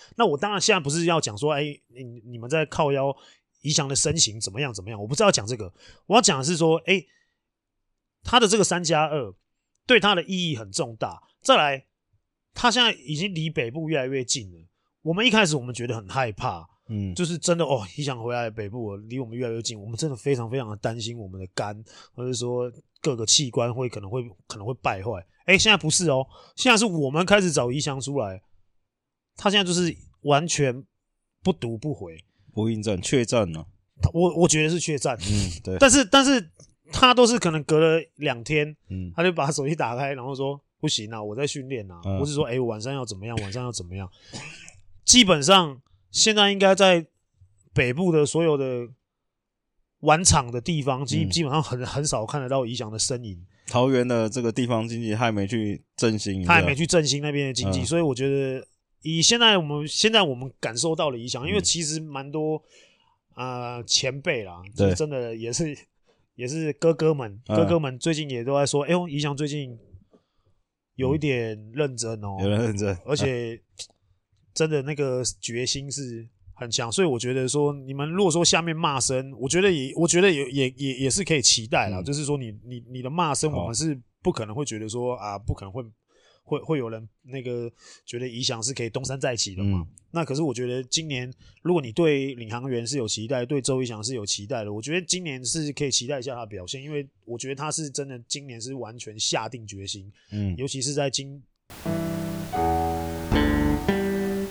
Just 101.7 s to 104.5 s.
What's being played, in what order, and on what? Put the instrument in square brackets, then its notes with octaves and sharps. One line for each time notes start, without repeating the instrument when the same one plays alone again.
[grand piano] G2 E3
E2 G#4 F#5
[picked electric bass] G1 D2 D3
G3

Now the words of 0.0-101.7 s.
那我当然现在不是要讲说，哎、你你们在靠腰宜祥的身形怎么样怎么样？我不是要讲这个，我要讲的是说，哎、他的这个三加二对他的意义很重大。再来，他现在已经离北部越来越近了。我们一开始我们觉得很害怕，嗯，就是真的哦，宜翔回来北部离我们越来越近，我们真的非常非常的担心我们的肝，或者说各个器官会可能会可能会败坏。哎，现在不是哦，现在是我们开始找宜翔出来，他现在就是完全不读不回，不应战，确战呢？我我觉得是确战，嗯，对，但是但是。他都是可能隔了两天，嗯，他就把手机打开，然后说不行啊，我在训练啊，嗯、或是说，哎、欸，晚上要怎么样？晚上要怎么样？基本上现在应该在北部的所有的玩场的地方，基基本上很很少看得到宜祥的身影。桃园的这个地方经济还没去振兴，他还没去振兴那边的经济，嗯、所以我觉得以现在我们现在我们感受到了宜祥，因为其实蛮多啊、呃、前辈啦，就是真的也是。也是哥哥们，哥哥们最近也都在说，哎呦，宜翔最近有一点认真哦，有点认真，而且真的那个决心是很强，所以我觉得说，你们如果说下面骂声，我觉得也，我觉得也也也也是可以期待啦，就是说你你你的骂声，我们是不可能会觉得说啊，不可能会。会会有人那个觉得宜翔是可以东山再起的嘛？嗯、那可是我觉得今年，如果你对领航员是有期待，对周一翔是有期待的，我觉得今年是可以期待一下他的表现，因为我觉得他是真的今年是完全下定决心，嗯，尤其是在今